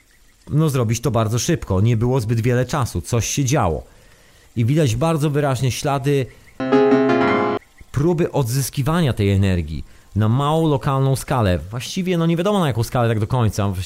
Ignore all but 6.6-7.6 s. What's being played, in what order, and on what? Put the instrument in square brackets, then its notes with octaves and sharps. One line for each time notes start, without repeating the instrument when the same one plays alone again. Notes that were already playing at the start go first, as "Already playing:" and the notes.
Already playing: [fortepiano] C3 [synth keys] C4
[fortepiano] C3 [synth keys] G#4
[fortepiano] C3
[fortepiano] A#2 [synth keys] F4
[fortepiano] G2
G#2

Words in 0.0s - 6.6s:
no, zrobić to bardzo szybko. Nie było zbyt wiele czasu, coś się działo. I widać bardzo wyraźnie ślady